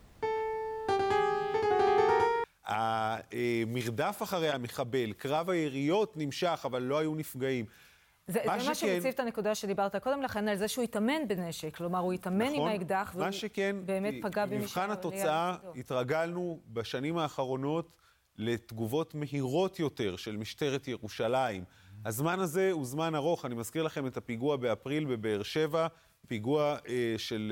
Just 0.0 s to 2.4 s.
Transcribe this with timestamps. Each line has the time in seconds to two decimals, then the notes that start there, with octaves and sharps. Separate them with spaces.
0.23 A4
0.89 G4
0.99 G4
1.10 G#4
1.54 A4
1.62 G#4
1.71 F#4
1.79 G4
1.87 G#4
1.98 A4
2.09 A#4
2.20 A#4